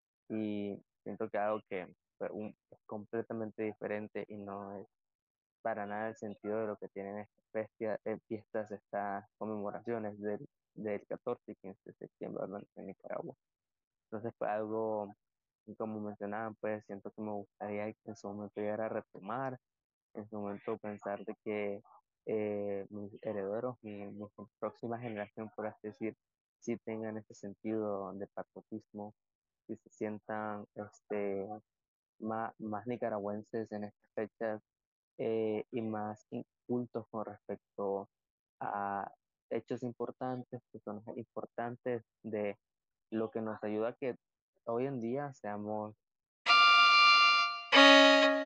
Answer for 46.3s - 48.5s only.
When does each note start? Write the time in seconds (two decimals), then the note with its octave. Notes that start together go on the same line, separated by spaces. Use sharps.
46.47 F5 D6
47.72 C#4 D#5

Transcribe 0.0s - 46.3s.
Y siento que algo que es completamente diferente y no es para nada el sentido de lo que tienen estas fiestas, eh, fiestas, estas conmemoraciones del, del 14 y 15 de septiembre, en Nicaragua. Entonces fue algo, como mencionaban, pues siento que me gustaría en su momento llegara a retomar en su momento pensar de que eh, mis herederos, mi, próxima generación, por así decir, sí tengan ese sentido de patriotismo, y se sientan este, más, más nicaragüenses en estas fechas eh, y más incultos con respecto a hechos importantes, personas importantes de lo que nos ayuda a que hoy en día seamos